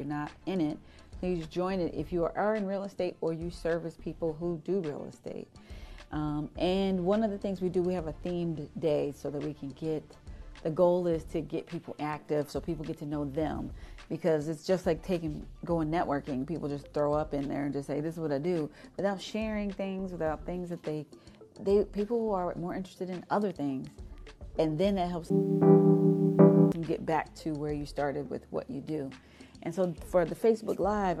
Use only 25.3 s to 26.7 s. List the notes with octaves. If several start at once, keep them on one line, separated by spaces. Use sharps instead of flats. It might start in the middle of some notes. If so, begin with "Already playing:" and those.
Already playing: E3 G3 D4 G4
E3 G3 D4 G4
E3 G3 D4 G4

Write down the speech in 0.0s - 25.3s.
you're not in it, please join it if you are in real estate or you service people who do real estate. Um, and one of the things we do, we have a themed day so that we can get the goal is to get people active so people get to know them. Because it's just like taking going networking. People just throw up in there and just say this is what i do without sharing things without things that they they people who are more interested in other things. And then that helps